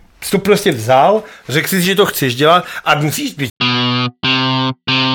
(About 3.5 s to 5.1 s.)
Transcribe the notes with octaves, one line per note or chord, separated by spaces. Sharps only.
B2
C3
C3